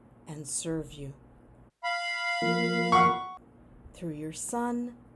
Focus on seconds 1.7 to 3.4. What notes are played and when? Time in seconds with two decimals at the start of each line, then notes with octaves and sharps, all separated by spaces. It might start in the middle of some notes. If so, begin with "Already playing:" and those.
1.84 F5 B5
2.42 F3 A#3
2.92 F#5 C#6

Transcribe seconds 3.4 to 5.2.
Through your Son,